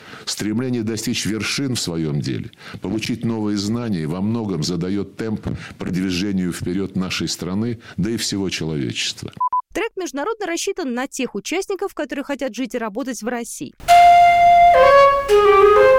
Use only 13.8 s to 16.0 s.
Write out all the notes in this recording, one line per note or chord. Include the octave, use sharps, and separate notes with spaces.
F5
C5
C#5
G#4
G4
G#4
C5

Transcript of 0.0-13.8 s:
Стремление достичь вершин в своем деле, получить новые знания во многом задает темп продвижению вперед нашей страны, да и всего человечества. Трек международно рассчитан на тех участников, которые хотят жить и работать в России.